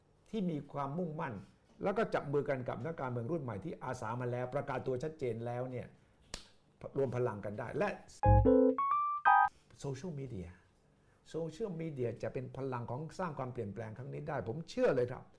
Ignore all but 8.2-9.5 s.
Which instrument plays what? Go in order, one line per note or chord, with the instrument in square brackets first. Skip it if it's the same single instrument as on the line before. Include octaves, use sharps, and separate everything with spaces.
[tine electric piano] A#1 G#2 C5 G#5
C4 A4 B4 C5
C#6
D6
G5 G#5 A#5 B5 D#6 G6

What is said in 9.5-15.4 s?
โซเชียลมีเดียโซเชียลมีเดียจะเป็นพลังของสร้างความเปลี่ยนแปลงครั้งนี้ได้ ผมเชื่อเลยครับ